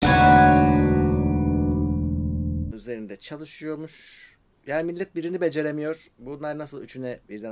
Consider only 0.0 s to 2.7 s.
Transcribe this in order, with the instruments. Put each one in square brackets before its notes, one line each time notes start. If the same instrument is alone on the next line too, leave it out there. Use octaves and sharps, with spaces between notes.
[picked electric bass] E1 D2 [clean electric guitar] D4 D#4 [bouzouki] F#4 B4 C#5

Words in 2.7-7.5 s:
üzerinde çalışıyormuş. Yani millet birini beceremiyor. Bunlar nasıl üçüne birden